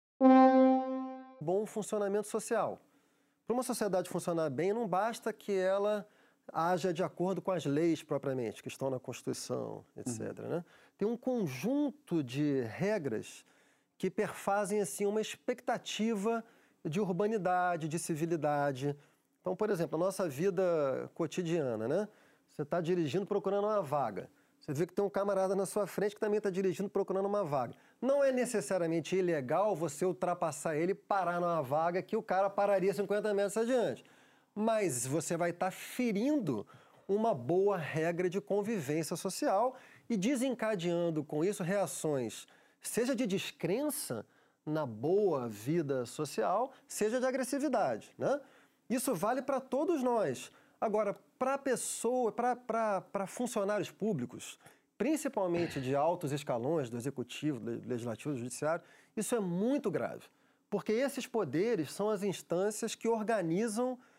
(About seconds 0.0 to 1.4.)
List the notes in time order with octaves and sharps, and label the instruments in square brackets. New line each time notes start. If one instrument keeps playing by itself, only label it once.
[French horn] C4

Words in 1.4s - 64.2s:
bom funcionamento social. Para uma sociedade funcionar bem, não basta que ela haja de acordo com as leis propriamente, que estão na Constituição, etc. né? Tem um conjunto de regras que perfazem assim uma expectativa de urbanidade, de civilidade. Então, por exemplo, a nossa vida cotidiana, né? Você está dirigindo procurando uma vaga. Você vê que tem um camarada na sua frente que também está dirigindo procurando uma vaga. Não é necessariamente ilegal você ultrapassar ele e parar numa vaga que o cara pararia 50 metros adiante. Mas você vai estar ferindo uma boa regra de convivência social e desencadeando com isso reações, seja de descrença na boa vida social, seja de agressividade. Né? Isso vale para todos nós. Agora, para pessoa, para funcionários públicos, principalmente de altos escalões do executivo, do legislativo, do judiciário, isso é muito grave. Porque esses poderes são as instâncias que organizam